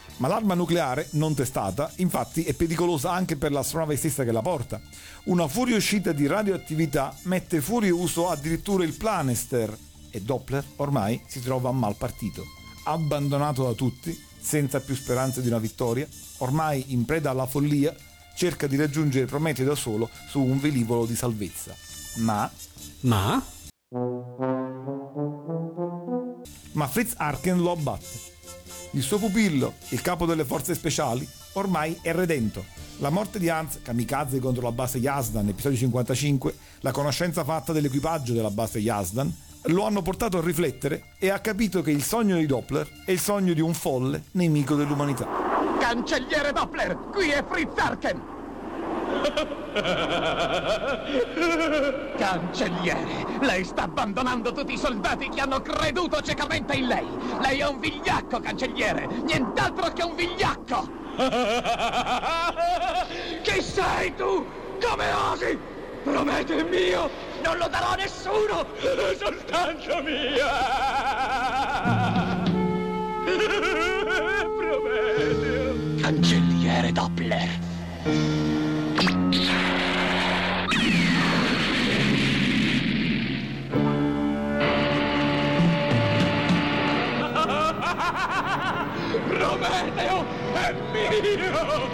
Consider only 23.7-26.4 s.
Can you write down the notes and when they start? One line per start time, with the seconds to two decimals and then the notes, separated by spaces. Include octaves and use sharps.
23.92 B2
24.38 C3
24.84 C#3
25.15 D3
25.46 E3
25.76 F3
26.07 B3